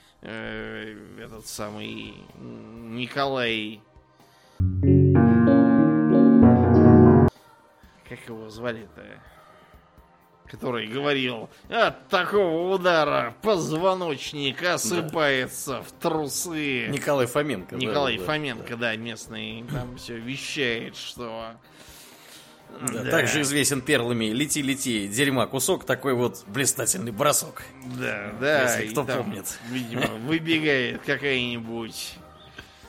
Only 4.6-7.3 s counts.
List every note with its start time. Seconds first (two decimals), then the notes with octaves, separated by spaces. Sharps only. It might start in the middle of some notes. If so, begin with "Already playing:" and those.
Already playing: F#2
4.83 C#3 F#3
5.15 A#2 E3
5.47 A#3 C#4
5.78 D#3
6.10 F#3 A#3 C#4
6.42 F#2 B2
6.63 A#2
6.74 D#3 G#3 D#4 F#4
6.85 B2
7.06 C#3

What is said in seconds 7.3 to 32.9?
как его звали-то? Который говорил, от такого удара позвоночник осыпается в трусы. Николай Фоменко. да, Николай да, Фоменко, да, местный, там все вещает, что... да. Да, Также известен перлами «Лети, лети, дерьма кусок», такой вот блистательный бросок. Да, да. Если кто там, помнит. Видимо, выбегает какая-нибудь